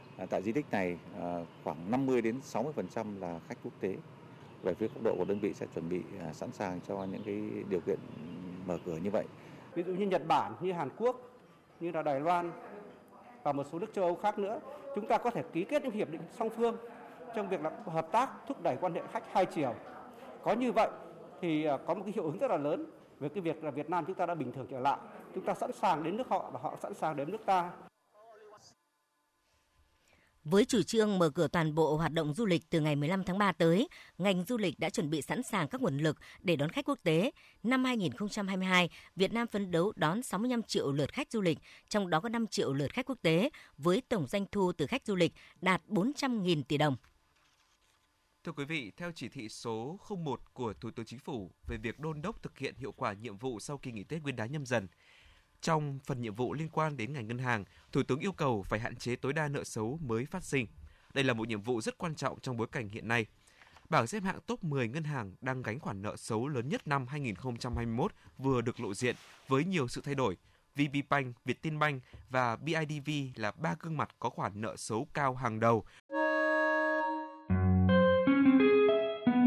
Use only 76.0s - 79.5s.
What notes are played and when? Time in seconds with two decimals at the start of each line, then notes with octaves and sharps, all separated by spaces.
76.12 D#4 C#5
77.50 F#2
77.89 C5
78.27 C#4
78.45 C4
78.60 G#4
78.89 E5
79.27 B3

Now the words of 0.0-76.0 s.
tại di tích này khoảng 50 đến 60% là khách quốc tế. Về phía góc độ của đơn vị sẽ chuẩn bị sẵn sàng cho những cái điều kiện mở cửa như vậy. Ví dụ như Nhật Bản, như Hàn Quốc, như là Đài Loan và một số nước châu Âu khác nữa, chúng ta có thể ký kết những hiệp định song phương trong việc là hợp tác thúc đẩy quan hệ khách hai chiều. Có như vậy thì ờ, có một cái hiệu ứng rất là lớn về cái việc là Việt Nam chúng ta đã bình thường trở lại. Chúng ta sẵn sàng đến nước họ và họ sẵn sàng đến nước ta. Với chủ trương mở cửa toàn bộ hoạt động du lịch từ ngày 15 tháng 3 tới, ngành du lịch đã chuẩn bị sẵn sàng các nguồn lực để đón khách quốc tế. Năm 2022, Việt Nam phấn đấu đón 65 triệu lượt khách du lịch, trong đó có 5 triệu lượt khách quốc tế, với tổng doanh thu từ khách du lịch đạt 400.000 tỷ đồng. Thưa quý vị, theo chỉ thị số 01 của Thủ tướng Chính phủ về việc đôn đốc thực hiện hiệu quả nhiệm vụ sau kỳ nghỉ Tết Nguyên đán nhâm dần, trong phần nhiệm vụ liên quan đến ngành ngân hàng, Thủ tướng yêu cầu phải hạn chế tối đa nợ xấu mới phát sinh. Đây là một nhiệm vụ rất quan trọng trong bối cảnh hiện nay. Bảng xếp hạng top 10 ngân hàng đang gánh khoản nợ xấu lớn nhất năm 2021 vừa được lộ diện với nhiều sự thay đổi. VPBank, Vietinbank và BIDV là ba gương mặt có khoản nợ xấu cao hàng đầu